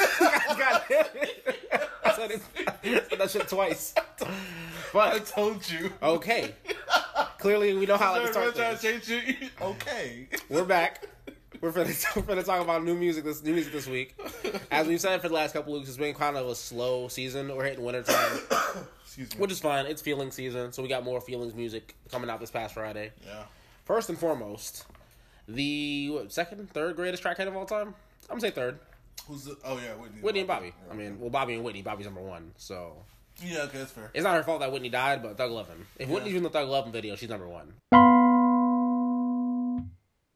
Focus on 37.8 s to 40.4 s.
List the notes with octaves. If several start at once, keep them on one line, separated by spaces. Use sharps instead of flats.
B3 F5 B5 C6